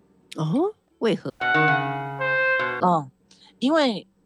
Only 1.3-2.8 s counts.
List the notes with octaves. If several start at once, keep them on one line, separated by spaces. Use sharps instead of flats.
B2 F#5
D#3
C#3
C5
B2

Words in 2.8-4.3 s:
嗯，因为